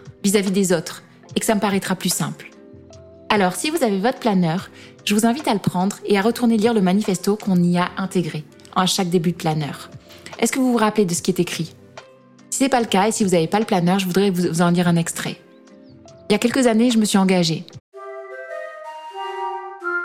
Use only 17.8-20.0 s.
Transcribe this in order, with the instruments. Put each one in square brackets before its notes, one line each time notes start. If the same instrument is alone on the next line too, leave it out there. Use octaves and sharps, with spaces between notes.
[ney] G4 [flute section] E5
[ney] C5
D#5
A#5
[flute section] F#4 G4
[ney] F4 [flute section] E6 F6